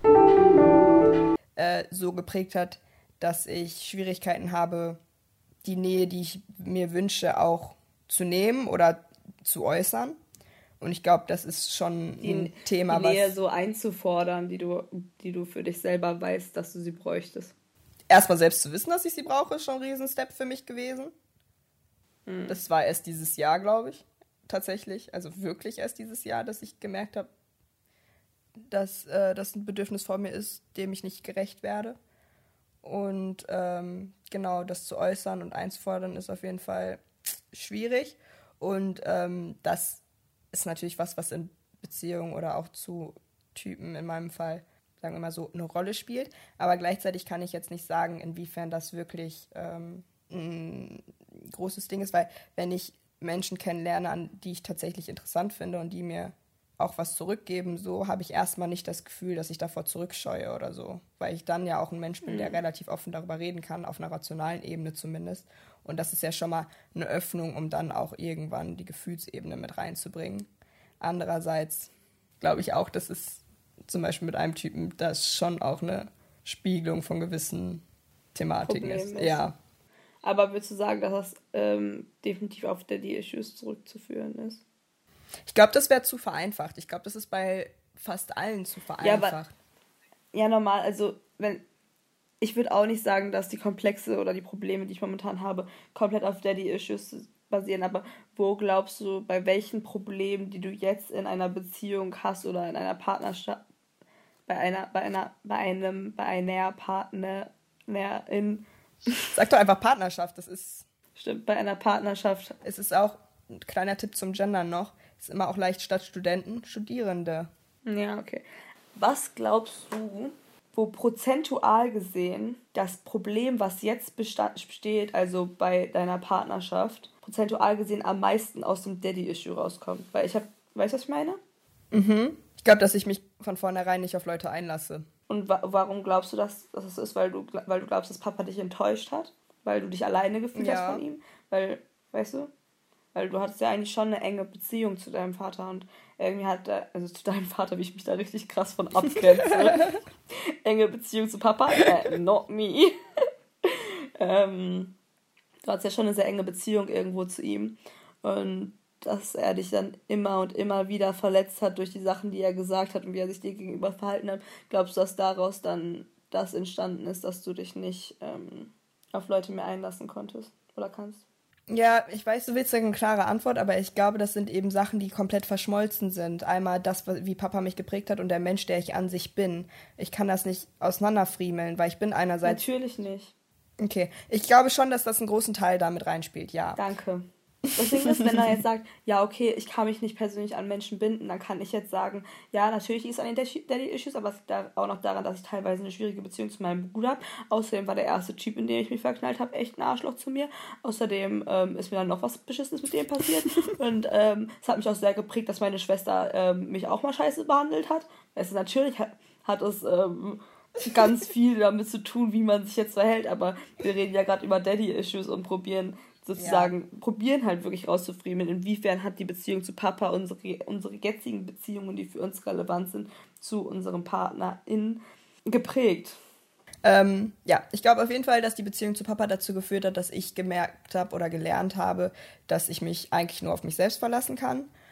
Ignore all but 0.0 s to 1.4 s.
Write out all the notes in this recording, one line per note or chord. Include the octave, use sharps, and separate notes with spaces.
D3 A4
E3 G4
F#3 G4
D3
E3 D4
E3
F#3
E3
A4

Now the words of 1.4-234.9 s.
äh, so geprägt hat, dass ich Schwierigkeiten habe, die Nähe, die ich mir wünsche, auch zu nehmen oder zu äußern. Und ich glaube, das ist schon die, ein Thema, die Nähe so einzufordern, die du, die du für dich selber weißt, dass du sie bräuchtest. Erstmal selbst zu wissen, dass ich sie brauche, ist schon ein Riesenstep für mich gewesen. Hm. Das war erst dieses Jahr, glaube ich, tatsächlich. Also wirklich erst dieses Jahr, dass ich gemerkt habe, dass äh, das ein Bedürfnis vor mir ist, dem ich nicht gerecht werde. Und ähm, genau das zu äußern und einzufordern ist auf jeden Fall schwierig. Und ähm, das ist natürlich was, was in Beziehungen oder auch zu Typen in meinem Fall, sagen wir mal so, eine Rolle spielt. Aber gleichzeitig kann ich jetzt nicht sagen, inwiefern das wirklich ähm, ein großes Ding ist, weil wenn ich Menschen kennenlerne, an die ich tatsächlich interessant finde und die mir auch was zurückgeben, so habe ich erstmal nicht das Gefühl, dass ich davor zurückscheue oder so. Weil ich dann ja auch ein Mensch bin, mhm. der relativ offen darüber reden kann, auf einer rationalen Ebene zumindest. Und das ist ja schon mal eine Öffnung, um dann auch irgendwann die Gefühlsebene mit reinzubringen. Andererseits glaube ich auch, dass es zum Beispiel mit einem Typen, das schon auch eine Spiegelung von gewissen Thematiken ist. ist. Ja. Aber würdest du sagen, dass das ähm, definitiv auf Daddy-Issues zurückzuführen ist? Ich glaube, das wäre zu vereinfacht. Ich glaube, das ist bei fast allen zu vereinfacht. Ja, ja normal. Also, wenn. Ich würde auch nicht sagen, dass die Komplexe oder die Probleme, die ich momentan habe, komplett auf Daddy-Issues basieren. Aber wo glaubst du, bei welchen Problemen, die du jetzt in einer Beziehung hast oder in einer Partnerschaft, bei einer, bei einer, bei einem, bei einer Partnerin. Sag doch einfach Partnerschaft, das ist. Stimmt, bei einer Partnerschaft. Es ist auch ein kleiner Tipp zum Gendern noch. Ist immer auch leicht statt Studenten Studierende. Ja, okay. Was glaubst du, wo prozentual gesehen das Problem, was jetzt besteht, also bei deiner Partnerschaft, prozentual gesehen am meisten aus dem Daddy-Issue rauskommt. Weil ich habe, weißt du, was ich meine? Mhm. Ich glaube, dass ich mich von vornherein nicht auf Leute einlasse. Und wa warum glaubst du, dass, dass es ist? Weil du, weil du glaubst, dass Papa dich enttäuscht hat? Weil du dich alleine gefühlt ja. hast von ihm? Weil, weißt du? Weil du hattest ja eigentlich schon eine enge Beziehung zu deinem Vater und irgendwie hat er, also zu deinem Vater, wie ich mich da richtig krass von abgrenze. enge Beziehung zu Papa? Äh, not me. ähm, du hattest ja schon eine sehr enge Beziehung irgendwo zu ihm. Und dass er dich dann immer und immer wieder verletzt hat durch die Sachen, die er gesagt hat und wie er sich dir gegenüber verhalten hat. Glaubst du, dass daraus dann das entstanden ist, dass du dich nicht ähm, auf Leute mehr einlassen konntest oder kannst? Ja, ich weiß, du willst eine klare Antwort, aber ich glaube, das sind eben Sachen, die komplett verschmolzen sind. Einmal das, wie Papa mich geprägt hat und der Mensch, der ich an sich bin. Ich kann das nicht auseinanderfriemeln, weil ich bin einerseits. Natürlich nicht. Okay, ich glaube schon, dass das einen großen Teil damit reinspielt, ja. Danke. Das Ding ist, wenn er jetzt sagt, ja, okay, ich kann mich nicht persönlich an Menschen binden, dann kann ich jetzt sagen, ja, natürlich ist es an den Daddy-Issues, aber es liegt auch noch daran, dass ich teilweise eine schwierige Beziehung zu meinem Bruder habe. Außerdem war der erste Typ, in den ich mich verknallt habe, echt ein Arschloch zu mir. Außerdem ähm, ist mir dann noch was Beschissenes mit dem passiert. Und ähm, es hat mich auch sehr geprägt, dass meine Schwester ähm, mich auch mal scheiße behandelt hat. Also natürlich hat, hat es ähm, ganz viel damit zu tun, wie man sich jetzt verhält, aber wir reden ja gerade über Daddy-Issues und probieren sozusagen ja. probieren halt wirklich rauszufriemeln, inwiefern hat die Beziehung zu Papa unsere, unsere jetzigen Beziehungen, die für uns relevant sind, zu unserem Partner in geprägt. Ähm, ja, ich glaube auf jeden Fall, dass die Beziehung zu Papa dazu geführt hat, dass ich gemerkt habe oder gelernt habe, dass ich mich eigentlich nur auf mich selbst verlassen kann